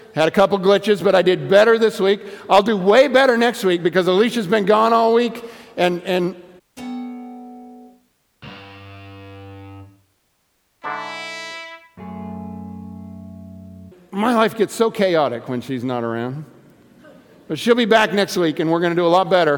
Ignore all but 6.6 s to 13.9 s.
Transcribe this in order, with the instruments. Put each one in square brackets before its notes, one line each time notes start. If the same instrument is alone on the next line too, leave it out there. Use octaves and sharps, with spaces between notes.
[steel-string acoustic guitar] G3 B3 A4 C#5 F#5 G5
[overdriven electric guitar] C#2 G2
[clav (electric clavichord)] G#2 D3 D4 [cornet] E4
[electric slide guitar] F#2 A3 G#4